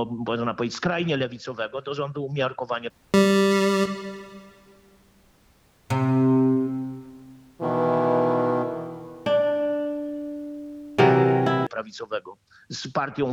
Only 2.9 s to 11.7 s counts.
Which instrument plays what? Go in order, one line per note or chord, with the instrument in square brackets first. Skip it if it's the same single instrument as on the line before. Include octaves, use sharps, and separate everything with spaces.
[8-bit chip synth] G3
[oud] C3
[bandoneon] B2 D#3 [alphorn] E3
[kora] D4
C3 E3 F#3 A#4
E4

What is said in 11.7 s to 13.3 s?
prawicowego z partią